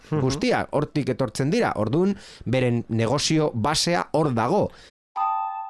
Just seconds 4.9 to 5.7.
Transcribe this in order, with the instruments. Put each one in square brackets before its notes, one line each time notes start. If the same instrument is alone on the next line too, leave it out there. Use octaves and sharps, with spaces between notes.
[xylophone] G5 B5 D#6 [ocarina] A5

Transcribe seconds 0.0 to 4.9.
guztia, hortik etortzen dira. Orduan, beren negozio basea hor dago.